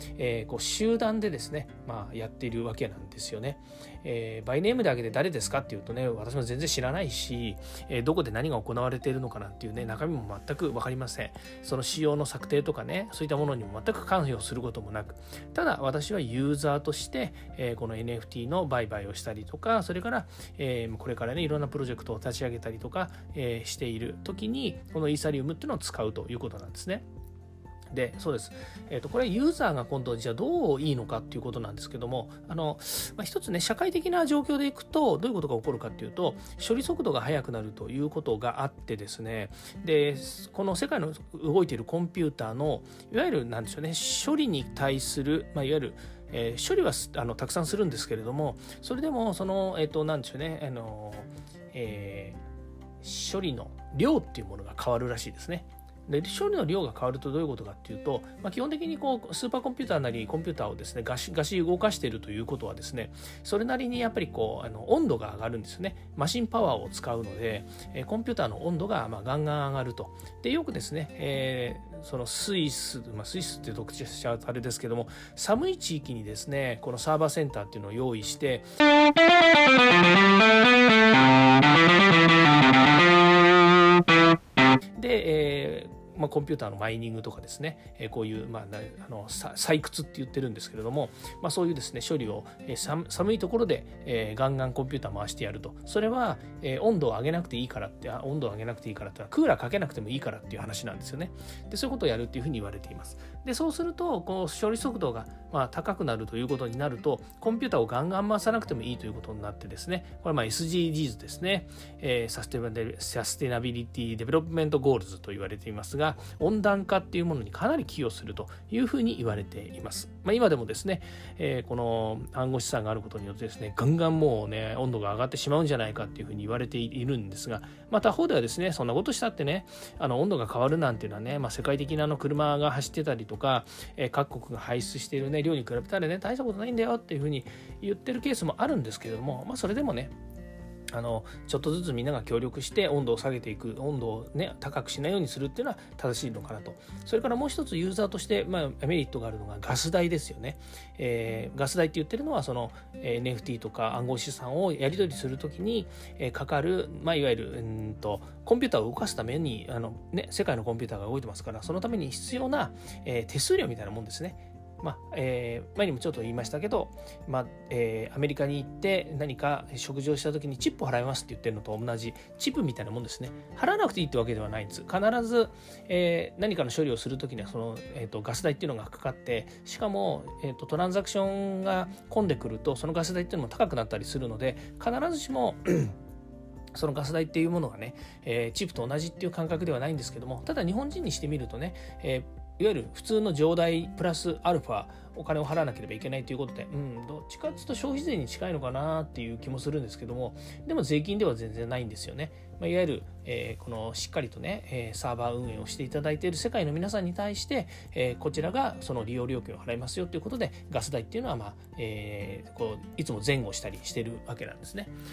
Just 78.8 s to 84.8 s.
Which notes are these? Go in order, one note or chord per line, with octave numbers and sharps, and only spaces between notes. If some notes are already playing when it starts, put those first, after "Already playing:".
Already playing: D4
E4
F4
E4
D4
C4
B3
F3
F3
G3
A3
B3
A3
C3
D3
E3
F3
G3
E3
E3
D3
C3
C3
D3
F3
E3
C3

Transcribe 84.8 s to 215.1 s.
で、えーまあ、コンピューターのマイニングとかですね、えー、こういう、まあ、あの採掘って言ってるんですけれども、まあ、そういうですね処理を、えー、寒いところで、えー、ガンガンコンピューター回してやると。それは、えー、温度を上げなくていいからって温度を上げなくていいからってクーラーかけなくてもいいからっていう話なんですよね。でそういうことをやるっていうふうに言われています。でそうするとこう処理速度が、まあ、高くなるということになるとコンピューターをガンガン回さなくてもいいということになってですねこれま SDGs ですね、えー、 Sustainability Development Goals と言われていますがが温暖化っていうものにかなり寄与するというふうに言われています。まあ、今でもですね、えー、この暗号資産があることによってですね、ガンガンもうね、温度が上がってしまうんじゃないかっていうふうに言われているんですが、まあ、他方ではですね、そんなことしたってね、あの温度が変わるなんていうのはね、まあ、世界的なあの車が走ってたりとか、えー、各国が排出しているね、量に比べたらね、大したことないんだよっていうふうに言ってるケースもあるんですけれども、まあ、それでもね、あのちょっとずつみんなが協力して温度を下げていく温度をね高くしないようにするっていうのは正しいのかなと。それからもう一つユーザーとして、まあ、メリットがあるのがガス代ですよね、えー、ガス代って言ってるのはその、NFT とか暗号資産をやり取りするときに、え、かかる、まあ、いわゆるうんとコンピューターを動かすためにあの、ね、世界のコンピューターが動いてますからそのために必要な、えー、手数料みたいなもんですね。まあえー、前にもちょっと言いましたけど、まあえー、アメリカに行って何か食事をした時にチップを払いますって言ってるのと同じチップみたいなもんですね。払わなくていいってわけではないんです。必ず、えー、何かの処理をする時にはその、えーと、ガス代っていうのがかかってしかも、えーと、トランザクションが混んでくるとそのガス代っていうのも高くなったりするので必ずしもそのガス代っていうものがね、えー、チップと同じっていう感覚ではないんですけども、ただ日本人にしてみるとね、えーいわゆる普通の上代プラスアルファお金を払わなければいけないということで、うん、どっちかっていうと消費税に近いのかなっていう気もするんですけども、でも税金では全然ないんですよね。まあ、いわゆる、えー、このしっかりとね、えー、サーバー運営をしていただいている世界の皆さんに対して、えー、こちらがその利用料金を払いますよということで、ガス代っていうのは、まあ、えー、こういつも前後したりしてるわけなんですね。